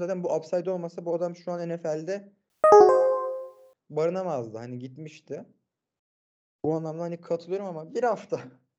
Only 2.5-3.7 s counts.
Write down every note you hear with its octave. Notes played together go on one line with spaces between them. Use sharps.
D#5
G#4
F#4
C5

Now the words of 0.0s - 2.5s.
Zaten bu upside olmasa bu adam şu an NFL'de